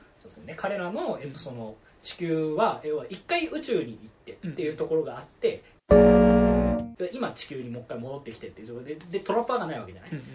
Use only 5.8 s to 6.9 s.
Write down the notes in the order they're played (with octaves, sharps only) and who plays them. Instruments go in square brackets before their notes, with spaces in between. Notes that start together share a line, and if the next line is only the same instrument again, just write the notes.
[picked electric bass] B1 F#3 [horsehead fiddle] A#3 [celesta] G#4 [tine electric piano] D5